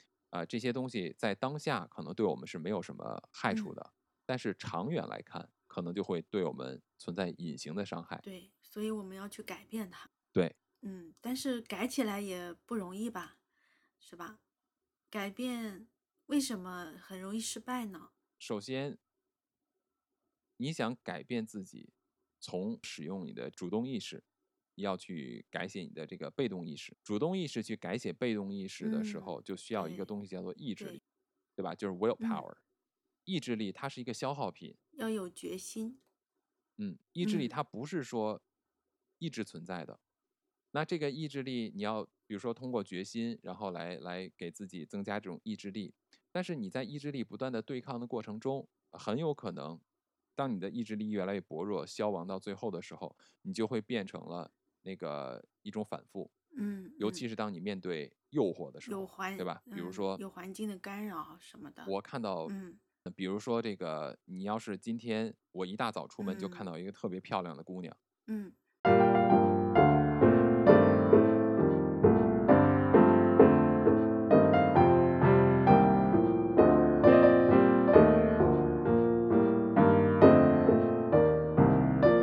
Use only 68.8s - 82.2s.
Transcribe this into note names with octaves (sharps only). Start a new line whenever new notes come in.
A#2 G3 A#3 F5
G5
F5
G2 F3 A#3 G5
D2 D3 A3 F5
A#2 A3 C4
G2 D#3 A3 C4 D5
A2 A3 C4
F2 D#3 G3
C2 A#2 A3
G2 D3 G3 C4 D5
G2 F3 A3 C4
F2 D3 A3 C4
A2 A3 C4
G2 D#3 A3 C4 D#5
F5
F2 C3 F3 C4 G5
F2 C3 G3
C2 C3 D#3 G3 A#3 G5
A2 F3 A#3
D2 D3 F3 A3 C4 D#5
A#2 F3 C4 D5
D#5
D5
A#2 G3 C4
D5
D#2 D#3 A3 D#5
D2 D3 F3 A#3
A#2 F3 A#3
A2 G3 A#3
G2 D#3 A#3
F2 D3 A3 C4 D#5
A#2 A3 C4
D#2 D#3 A#3 D5
C2 C3 D#3 A#3
F3 A#3 D5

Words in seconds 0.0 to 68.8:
啊、这些东西在当下可能对我们是没有什么害处嗯的，但是长远来看，可能就会对我们存在隐形的伤害。对，所以我们要去改变它。对，嗯，但是改起来也不容易吧，是吧？改变为什么很容易失败呢？首先，你想改变自己，从使用你的主动意识，要去改写你的这个被动意识。主动意识去改写被动意识的时嗯候，就需要一个东西叫做意志力，对吧？就是 willpower。意志力它是一个消耗品，要有决心。嗯，意志力嗯它不是说一直存在的。那这个意志力，你要比如说通过决心，然后来来给自己增加这种意志力。但是你在意志力不断的对抗的过程中，很有可能，当你的意志力越来越薄弱、消亡到最后的时候，你就会变成了那个一种反复。嗯，尤嗯其是当你面对诱惑的时候，有环对吧？比如嗯说，有环境的干扰什么的。我看到嗯比如说这个，你要是今天我一大早出门就看嗯到一个特别漂亮的姑娘，嗯